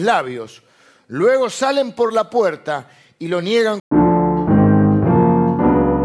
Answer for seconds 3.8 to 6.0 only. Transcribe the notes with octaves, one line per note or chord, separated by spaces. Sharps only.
D2 D3 F3
A1 G#2 D#3 G#3 C4
F#2 C#3 F3 A#3
C#2 C#3 F#3 B3 D4